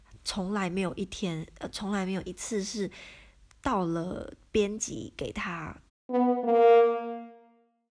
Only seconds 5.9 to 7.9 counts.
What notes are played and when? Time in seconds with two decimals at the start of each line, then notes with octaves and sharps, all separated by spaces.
6.10 B3
6.43 A#3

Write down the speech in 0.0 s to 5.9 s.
从来没有一天，呃，从来没有一次是到了编辑给他